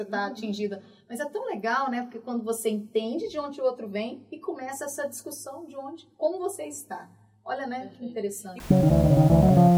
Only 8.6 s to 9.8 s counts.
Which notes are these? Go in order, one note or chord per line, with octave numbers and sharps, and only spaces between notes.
C#3 F#3
D#3
D2 E3
D#3
C#3
D#3
D2 E3
F#3
C#3
F3